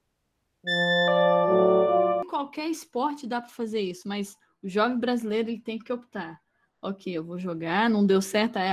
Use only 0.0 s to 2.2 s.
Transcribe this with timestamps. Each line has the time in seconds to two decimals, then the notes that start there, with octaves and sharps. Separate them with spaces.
0.67 F3 A6
1.08 D5
1.47 A2 F#3
1.87 F4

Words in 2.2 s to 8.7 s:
qualquer esporte dá para fazer isso, mas o jovem brasileiro ele tem que optar. Ok, eu vou jogar, não deu certo, é,